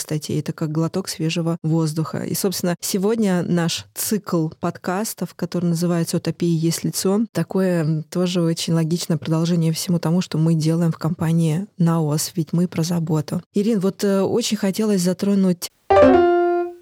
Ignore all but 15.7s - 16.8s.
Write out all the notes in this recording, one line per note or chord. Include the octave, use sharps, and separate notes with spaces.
G4
D5
C4
F#4
F4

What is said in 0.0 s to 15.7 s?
статей. Это как глоток свежего воздуха. И, собственно, сегодня наш цикл подкастов, который называется «Утопия есть лицо», такое тоже очень логичное продолжение всему тому, что мы делаем в компании «Наос», ведь мы про заботу. И Ирин, вот э, очень хотелось затронуть